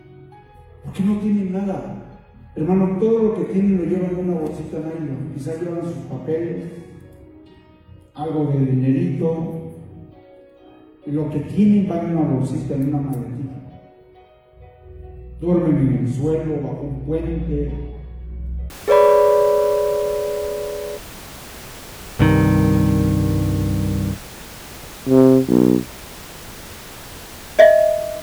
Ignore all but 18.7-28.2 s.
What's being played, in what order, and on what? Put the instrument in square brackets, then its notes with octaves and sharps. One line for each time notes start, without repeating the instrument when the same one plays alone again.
[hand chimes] G#4 B4 C#5 D5 B5
[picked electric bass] C2 G2 C3 D#3
[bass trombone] C3
B1
[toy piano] D#5 E5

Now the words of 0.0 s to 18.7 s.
Porque no tienen nada. Hermano, todo lo que tienen lo llevan en una bolsita nylon. Quizás llevan sus papeles, algo de dinerito, y lo que tienen va en una bolsita, en una maletita. duermen en el suelo, bajo un puente.